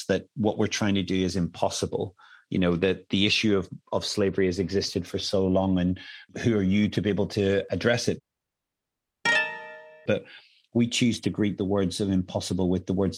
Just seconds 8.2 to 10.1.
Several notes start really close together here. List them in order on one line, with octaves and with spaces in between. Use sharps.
A#4 A#5 D#5 A5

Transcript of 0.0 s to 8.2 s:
that what we're trying to do is impossible. You know, that the issue of, of slavery has existed for so long, and who are you to be able to address it?